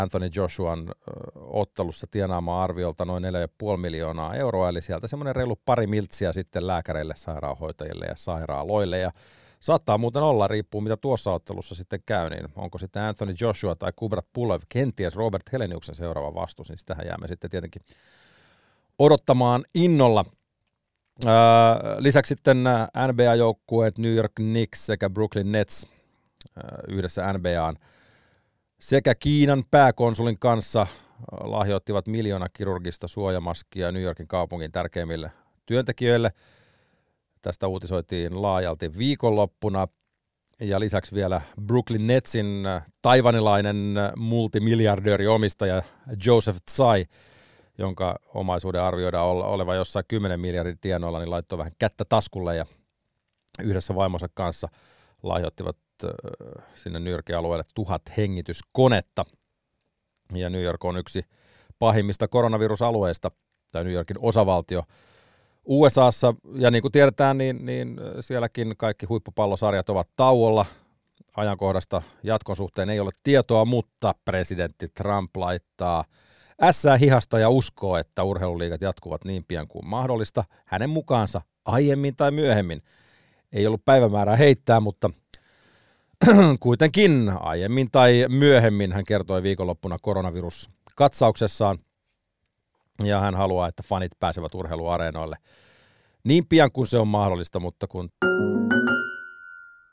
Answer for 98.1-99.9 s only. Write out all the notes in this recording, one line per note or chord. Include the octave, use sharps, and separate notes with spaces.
F#3 F6
G#2
A#3
B2 F#6
F6